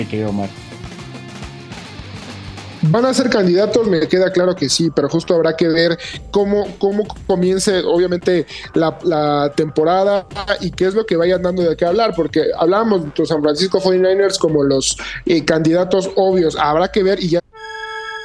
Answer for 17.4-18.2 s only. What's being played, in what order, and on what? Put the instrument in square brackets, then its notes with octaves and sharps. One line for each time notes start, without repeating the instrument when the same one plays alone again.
[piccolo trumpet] A4 [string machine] G#6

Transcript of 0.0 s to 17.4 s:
querido Omar. ¿Van a ser candidatos? Me queda claro que sí, pero justo habrá que ver cómo, cómo comience, obviamente, la, temporada y qué es lo que vayan dando de qué hablar, porque hablábamos de San Francisco 49ers como los eh, candidatos obvios. Habrá que ver y ya